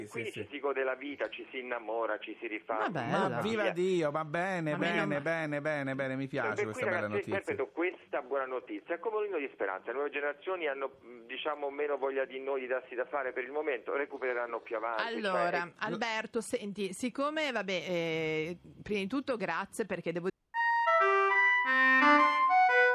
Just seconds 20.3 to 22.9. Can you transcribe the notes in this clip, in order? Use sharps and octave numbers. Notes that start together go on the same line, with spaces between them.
A#5
E5
G4
B5
C4
D4
C6
F#5
B4